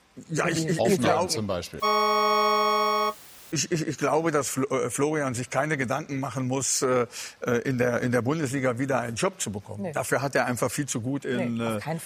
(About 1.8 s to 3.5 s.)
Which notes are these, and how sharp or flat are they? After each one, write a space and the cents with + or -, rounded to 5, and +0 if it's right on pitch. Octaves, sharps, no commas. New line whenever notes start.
G#3 +35 D#5 +0 C#6 +0